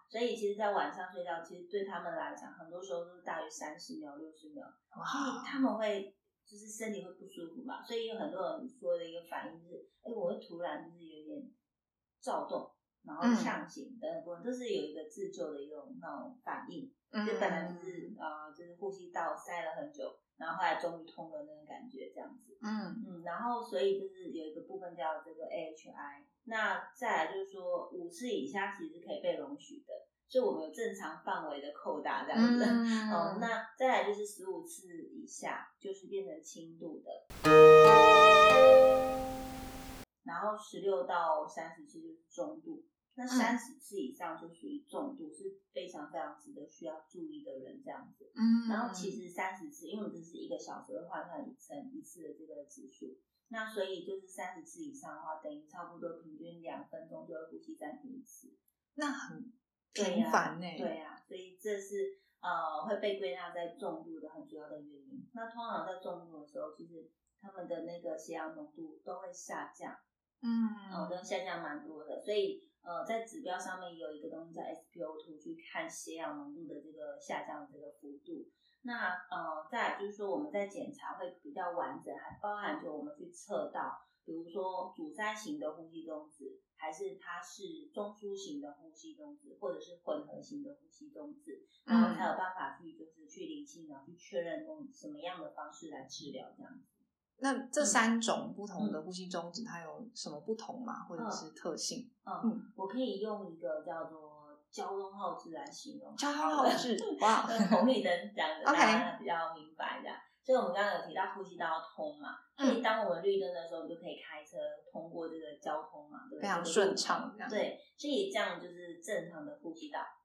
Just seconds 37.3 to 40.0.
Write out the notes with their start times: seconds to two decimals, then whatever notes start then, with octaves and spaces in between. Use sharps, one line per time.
37.45 D#3 D#5
37.84 A3 G4
38.50 C4